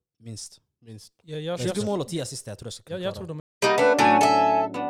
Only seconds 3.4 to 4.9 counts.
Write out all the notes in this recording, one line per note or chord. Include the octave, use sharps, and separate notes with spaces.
G3 A#3 D#4 F#4 G#4
A3 C#4 D4 G4 B4
A2 F#3 A3 D4 F#4 G#5
A4 E5
B3 D4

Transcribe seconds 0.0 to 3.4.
Minst. minst. Jag, jag, 20 jag, mål och 10 assist jag tror jag jag, jag tror de